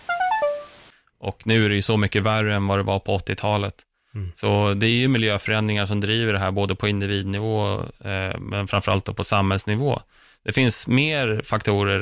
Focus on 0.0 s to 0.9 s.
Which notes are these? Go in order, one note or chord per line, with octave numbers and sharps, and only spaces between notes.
F5
F#5
A5
D5